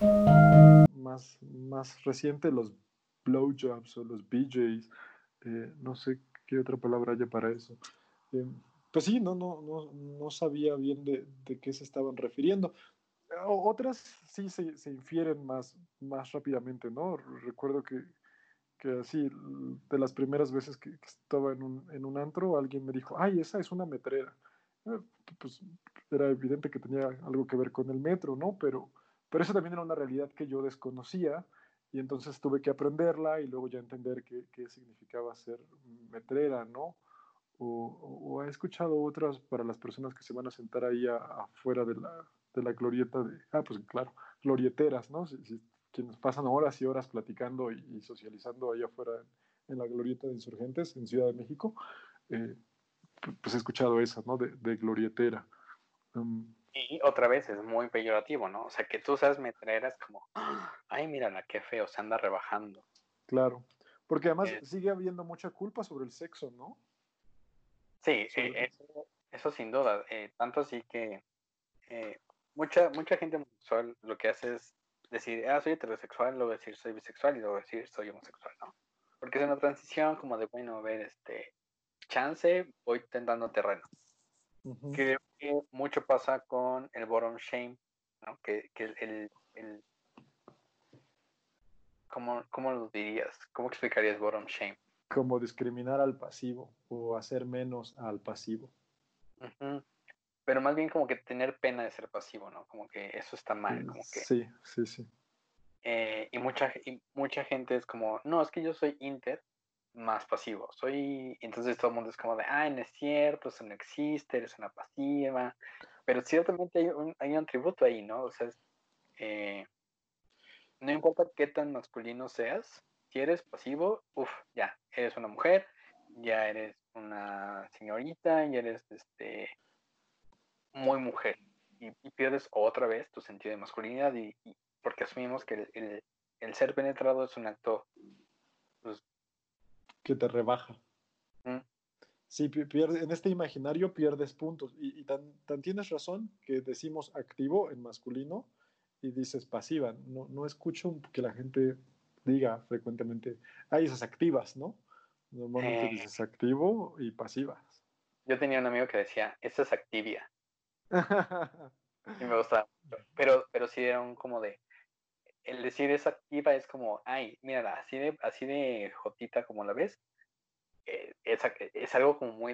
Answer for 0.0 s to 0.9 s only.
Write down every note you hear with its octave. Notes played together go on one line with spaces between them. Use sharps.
G#3 D#5
D#3 F5
D#3 D#5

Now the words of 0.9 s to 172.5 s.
más, más reciente los blowjobs o los BJs, eh, no sé qué otra palabra haya para eso. Eh, pues sí, no, no, no, no sabía bien de, de qué se estaban refiriendo. Otras sí se, se, infieren más, más rápidamente, ¿no? Recuerdo que, que así, de las primeras veces que, estaba en un, en un, antro, alguien me dijo, ay, esa es una metrera. Eh, pues era evidente que tenía algo que ver con el metro, ¿no? Pero, pero eso también era una realidad que yo desconocía y entonces tuve que aprenderla y luego ya entender qué, qué significaba ser metrera, ¿no? O, he escuchado otras para las personas que se van a sentar ahí afuera de la, de la glorieta de, ah, pues claro, glorieteras, ¿no? Si, quienes pasan horas y horas platicando y, socializando ahí afuera en, la glorieta de insurgentes en Ciudad de México, eh, pues he escuchado esa, ¿no? De, de glorietera. Um, y otra vez es muy peyorativo, ¿no? O sea, que tú seas metrera es como, ay, mírala, qué feo, se anda rebajando. Claro, porque además eh. sigue habiendo mucha culpa sobre el sexo, ¿no? Sí, eh, eso, sin duda. tanto así que mucha, mucha gente homosexual lo que hace es decir, ah, soy heterosexual, luego decir soy bisexual y luego decir soy homosexual, ¿no? Porque es una transición como de, bueno, a ver, este, chance, voy tentando terreno. Creo que mucho pasa con el bottom shame, ¿no? Que, que el, el, ¿cómo, ¿cómo, lo dirías? ¿Cómo explicarías bottom shame? Como discriminar al pasivo o hacer menos al pasivo pero más bien como que tener pena de ser pasivo, ¿no? Como que eso está mal, como que... Sí, sí, sí. Eh, y, mucha, y mucha gente es como, no, es que yo soy inter más pasivo, soy... Entonces todo el mundo es como de, ah, no es cierto, eso no existe, eres una pasiva, pero ciertamente hay un, hay un tributo ahí, ¿no? O sea, eh, no importa qué tan masculino seas, si eres pasivo, uff, ya, eres una mujer, ya eres una señorita, ya eres este muy mujer. Y, pierdes otra vez tu sentido de masculinidad y, porque asumimos que el, ser penetrado es un acto pues, que te rebaja. ¿Mm? Sí, pierde, en este imaginario pierdes puntos y, tan, tan, tienes razón que decimos activo en masculino y dices pasiva. No, no escucho que la gente diga frecuentemente, hay esas activas, ¿no? Normalmente eh. dices activo y pasivas. Yo tenía un amigo que decía, esa es activia y me gusta Pero, pero sí era un como de. El decir esa activa es como, ay, mira, así de, así de jotita como la ves. Eh, es, algo como muy